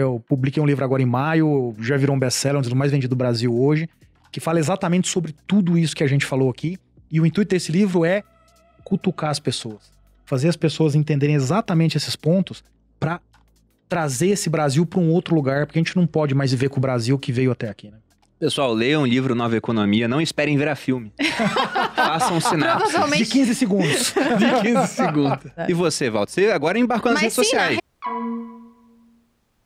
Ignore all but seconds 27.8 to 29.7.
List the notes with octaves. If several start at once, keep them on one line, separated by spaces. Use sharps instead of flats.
A#3 B5 C#6